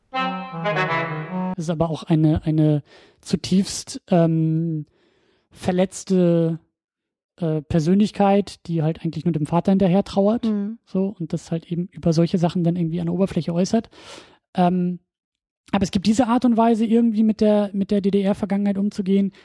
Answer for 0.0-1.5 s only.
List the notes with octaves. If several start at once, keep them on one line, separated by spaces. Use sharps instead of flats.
F#3 C4
E3
G#3
D#3
F#3
C#3 E3
D#3
F#3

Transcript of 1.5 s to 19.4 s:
Das ist aber auch eine, eine zutiefst ähm, verletzte äh, Persönlichkeit, die halt eigentlich nur dem Vater hinterher trauert. Mhm. So, und das halt eben über solche Sachen dann irgendwie an der Oberfläche äußert. Ähm, aber es gibt diese Art und Weise, irgendwie mit der, mit der DDR-Vergangenheit umzugehen.